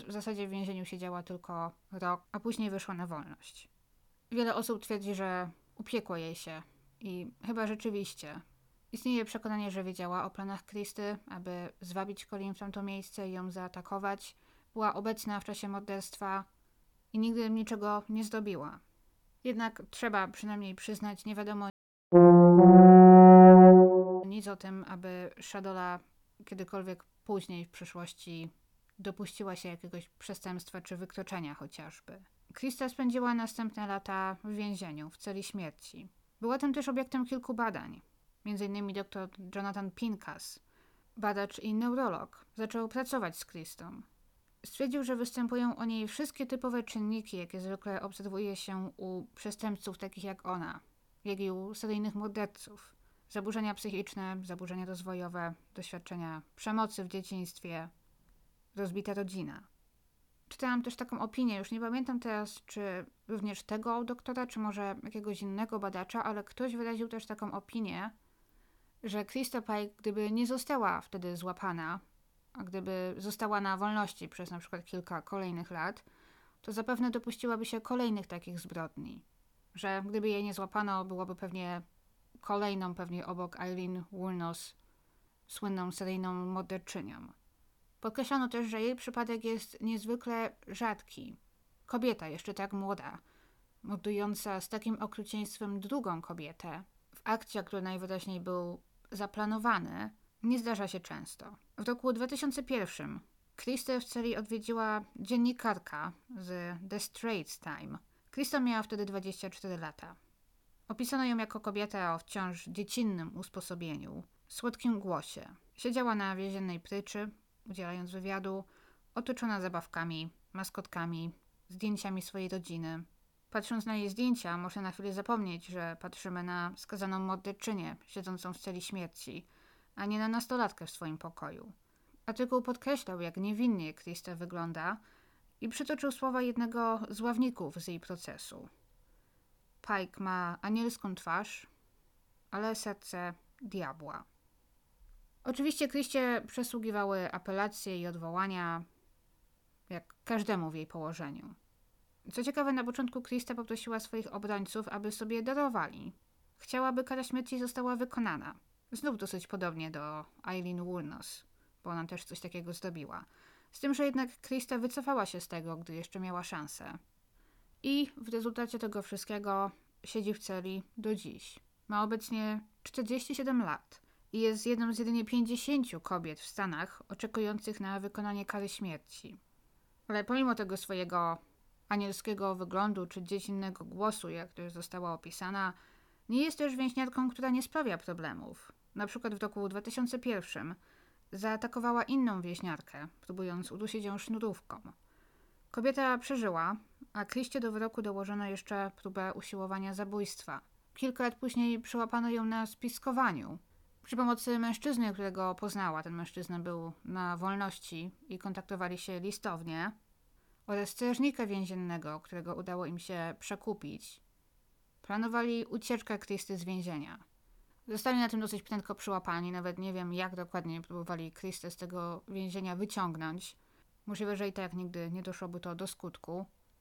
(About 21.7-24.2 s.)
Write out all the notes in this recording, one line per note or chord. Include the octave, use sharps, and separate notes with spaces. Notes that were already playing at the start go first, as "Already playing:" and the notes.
F3
F#3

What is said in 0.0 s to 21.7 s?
w zasadzie w więzieniu siedziała tylko rok, a później wyszła na wolność. Wiele osób twierdzi, że upiekło jej się i chyba rzeczywiście. Istnieje przekonanie, że wiedziała o planach Kristy, aby zwabić Colin w tamto miejsce i ją zaatakować. Była obecna w czasie morderstwa i nigdy niczego nie zdobiła. Jednak trzeba przynajmniej przyznać, nie wiadomo